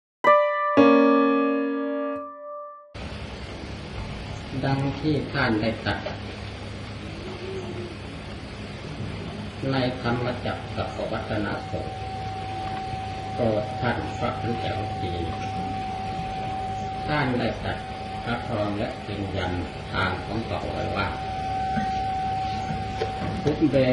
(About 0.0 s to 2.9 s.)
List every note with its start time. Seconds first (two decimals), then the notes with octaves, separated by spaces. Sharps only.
0.24 D5 B5
0.77 A#3 C#4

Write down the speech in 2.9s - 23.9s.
ดังที่ท่านได้ตรัสในธรรมจักรกับวัฒนสูตรโปรดท่านพระพุทธเจ้าจีท่านได้ตัดรับรองและยืนยันทางของเก่าไว้ว่าทุกเบ